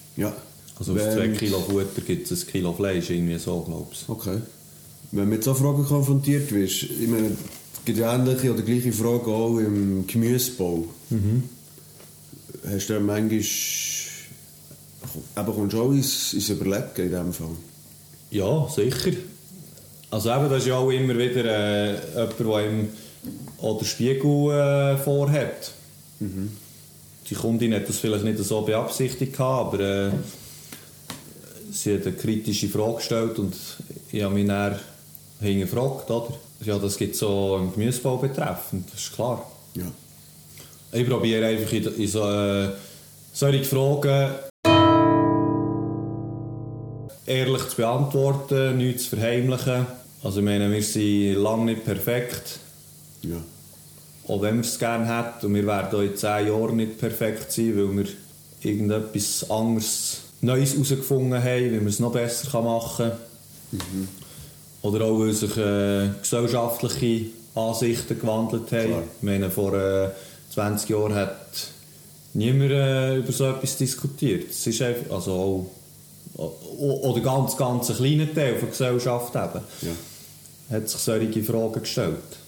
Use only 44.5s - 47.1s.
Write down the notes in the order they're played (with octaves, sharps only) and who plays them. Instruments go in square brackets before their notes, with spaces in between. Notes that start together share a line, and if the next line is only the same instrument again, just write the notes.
[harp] G1 G2 A#2 [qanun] E4 D#5